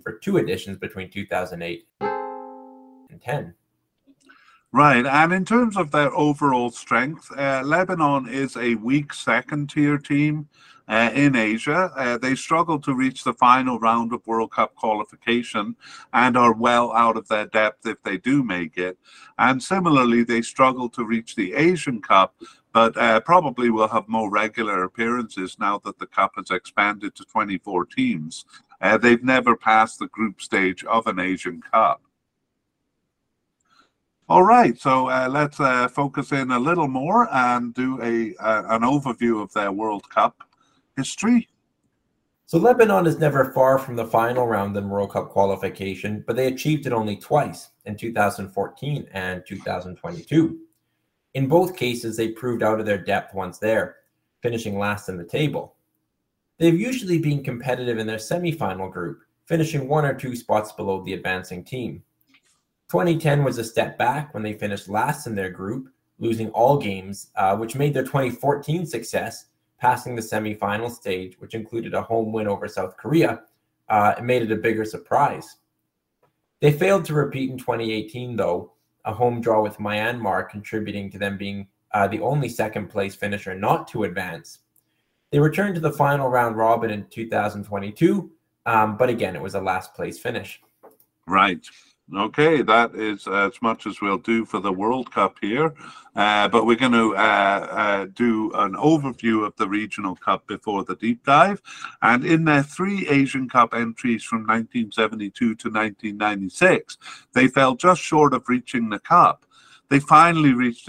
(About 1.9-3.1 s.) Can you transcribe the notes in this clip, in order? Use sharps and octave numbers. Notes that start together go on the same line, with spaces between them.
C4 G#4 A4 C5